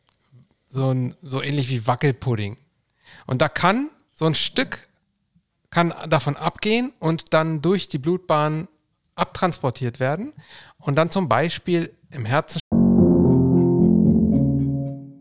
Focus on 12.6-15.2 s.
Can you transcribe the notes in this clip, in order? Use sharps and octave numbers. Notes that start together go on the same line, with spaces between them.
F#1
F2
C3
F3
F1
D#2
C#3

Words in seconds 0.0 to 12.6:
so, ein, so ähnlich wie Wackelpudding. Und da kann so ein Stück kann davon abgehen und dann durch die Blutbahn abtransportiert werden und dann zum Beispiel im Herzen